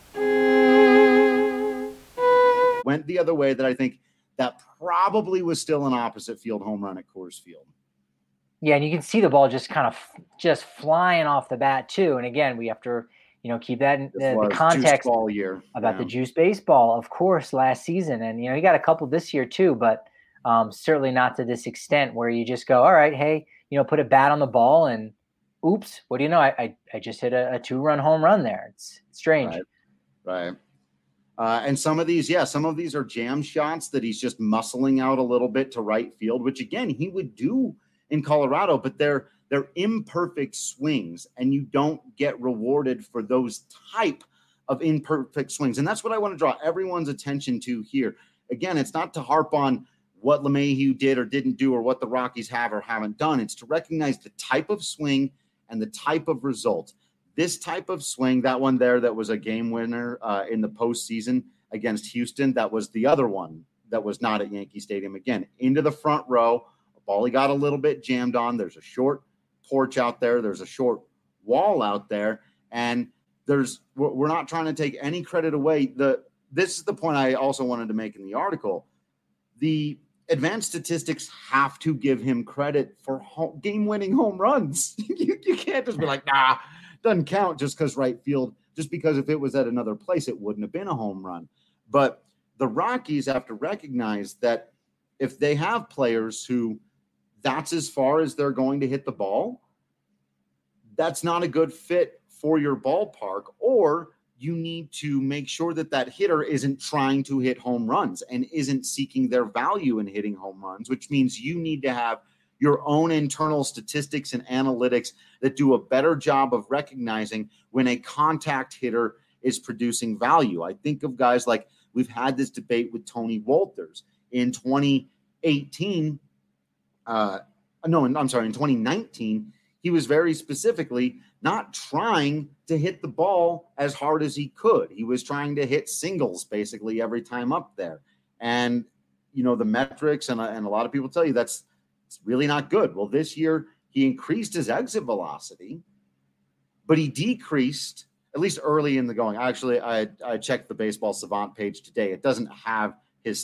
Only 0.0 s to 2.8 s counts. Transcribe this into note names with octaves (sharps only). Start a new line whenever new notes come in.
C4 G#4
B4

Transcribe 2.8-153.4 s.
went the other way that I think that probably was still an opposite field home run at Coors Field. Yeah, and you can see the ball just kind of just flying off the bat too. And again, we have to you know keep that in the, the context year about Yeah. the juice baseball, of course, last season, and you know he got a couple this year too, but um, certainly not to this extent where you just go, all right, hey, you know, put a bat on the ball and oops, what do you know? I I, I just hit a, a two run home run there. It's strange. Right. Right. Uh, and some of these, yeah, some of these are jam shots that he's just muscling out a little bit to right field, which again he would do in Colorado, but they're they're imperfect swings, and you don't get rewarded for those type of imperfect swings. And that's what I want to draw everyone's attention to here. Again, it's not to harp on what LeMahieu did or didn't do or what the Rockies have or haven't done. It's to recognize the type of swing and the type of result. This type of swing, that one there that was a game winner uh, in the postseason against Houston, that was the other one that was not at Yankee Stadium. Again, into the front row. A ball he got a little bit jammed on. There's a short porch out there. There's a short wall out there, and there's we're not trying to take any credit away. The this is the point I also wanted to make in the article. The advanced statistics have to give him credit for game-winning home runs. you, you can't just be like, nah, doesn't count just because right field. Just because if it was at another place, it wouldn't have been a home run. But the Rockies have to recognize that if they have players who that's as far as they're going to hit the ball, that's not a good fit for your ballpark, or you need to make sure that that hitter isn't trying to hit home runs and isn't seeking their value in hitting home runs, which means you need to have your own internal statistics and analytics that do a better job of recognizing when a contact hitter is producing value. I think of guys like we've had this debate with Tony Wolters in 2018. Uh, no, I'm sorry, in 2019, he was very specifically not trying to hit the ball as hard as he could. He was trying to hit singles basically every time up there. And, you know, the metrics, and, and a lot of people tell you that's it's really not good. Well, this year he increased his exit velocity, but he decreased at least early in the going. Actually, I, I checked the baseball savant page today. It doesn't have his